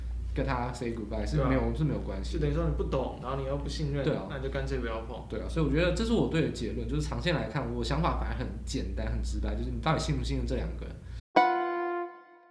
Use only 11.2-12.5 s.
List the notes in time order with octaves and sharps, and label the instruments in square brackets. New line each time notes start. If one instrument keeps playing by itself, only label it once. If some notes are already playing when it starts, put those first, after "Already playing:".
[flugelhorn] F4 [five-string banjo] B4 F#5